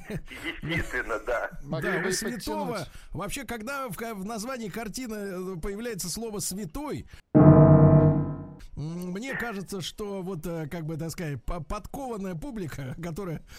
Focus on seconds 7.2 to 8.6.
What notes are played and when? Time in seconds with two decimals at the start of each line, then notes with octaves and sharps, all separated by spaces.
7.35 G1 F#2 D#3